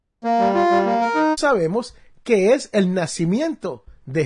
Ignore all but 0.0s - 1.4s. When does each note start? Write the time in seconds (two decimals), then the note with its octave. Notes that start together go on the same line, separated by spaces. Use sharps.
0.24 A#3
0.39 G3
0.55 F4
0.70 G3
0.85 A#3
1.00 A#4
1.15 D#4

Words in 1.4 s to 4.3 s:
sabemos que es el nacimiento de